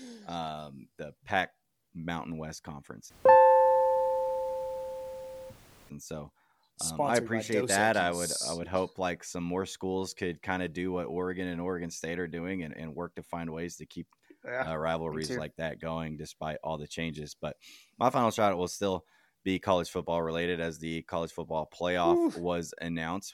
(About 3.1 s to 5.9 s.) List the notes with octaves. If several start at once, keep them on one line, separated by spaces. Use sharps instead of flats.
C5 A5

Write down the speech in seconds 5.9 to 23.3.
And so um, I appreciate that. I would, I would hope like some more schools could kind of do what Oregon and Oregon State are doing and, and work to find ways to keep Yeah. uh, rivalries like that going despite all the changes. But my final shot will still be college football related as the college football playoff Woo. was announced.